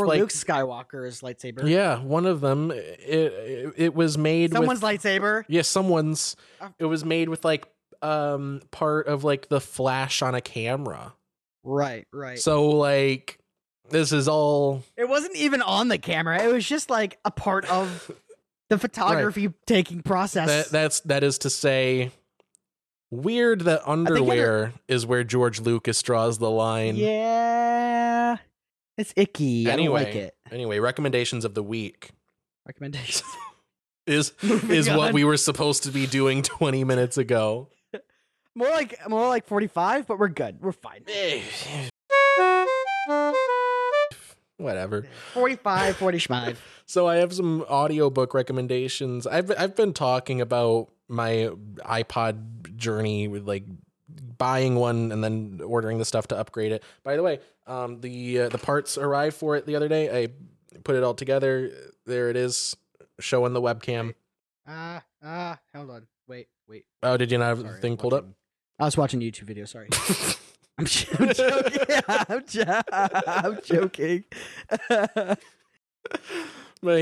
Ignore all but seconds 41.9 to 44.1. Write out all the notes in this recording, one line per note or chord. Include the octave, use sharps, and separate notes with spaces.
C#5
F#4
C5
G5
D4
C5
B4
D5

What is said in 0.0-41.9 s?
Or like Luke Skywalker's lightsaber. yeah, one of them. It it, it was made Someone's with lightsaber. yeah, someone's. Uh, It was made with like um part of like the flash on a camera. Right, right. So like this is all it wasn't even on the camera. It was just like a part of the photography taking process. that that's that is to say weird that underwear is where George Lucas draws the line. yeah. It's icky. Anyway, I don't like it. anyway, recommendations of the week Recommendations. is is what we were supposed to be doing 20 minutes ago. more like more like 45, but we're good. We're fine. Eh,